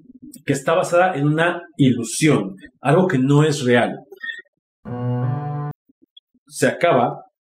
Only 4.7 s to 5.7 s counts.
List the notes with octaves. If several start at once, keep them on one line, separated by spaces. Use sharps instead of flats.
B2
D3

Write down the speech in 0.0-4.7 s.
que está basada en una ilusión, algo que no es real.